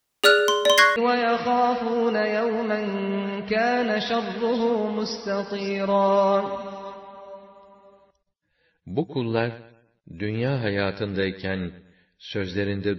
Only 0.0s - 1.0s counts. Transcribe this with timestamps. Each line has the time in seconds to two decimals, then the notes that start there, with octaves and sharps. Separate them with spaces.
0.24 G#4 D5 F6 F#6 F7
0.48 C6
0.65 D5 C6
0.78 C#6 F#6 G#6 A#6 C7